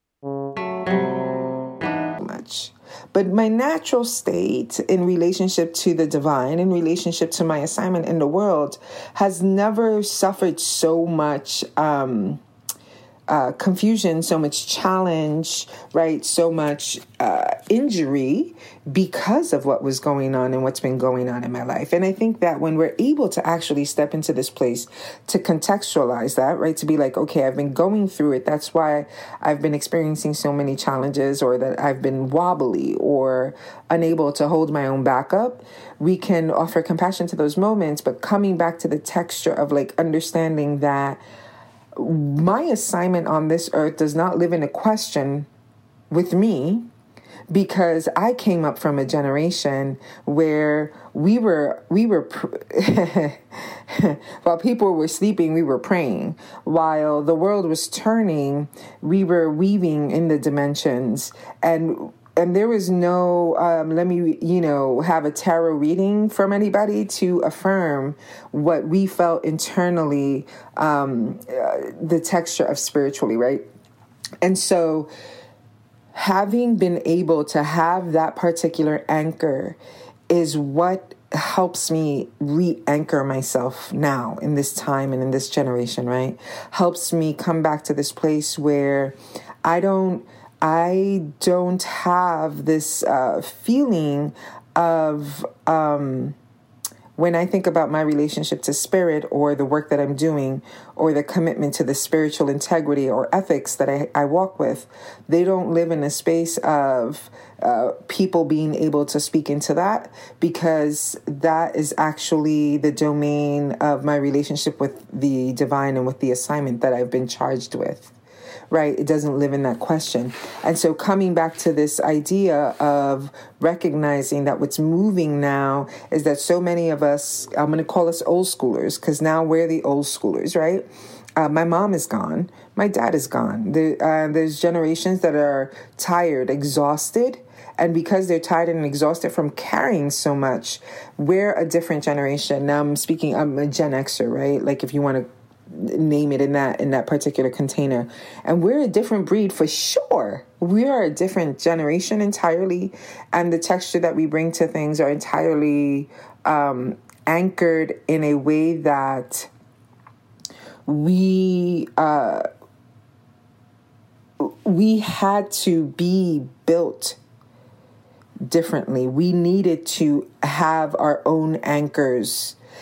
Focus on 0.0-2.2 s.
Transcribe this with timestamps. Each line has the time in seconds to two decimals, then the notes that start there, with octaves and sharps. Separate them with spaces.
0.24 C#3
0.57 F#3 A3
0.86 C3 F#3 G3
1.81 E3 B3 D4 D#4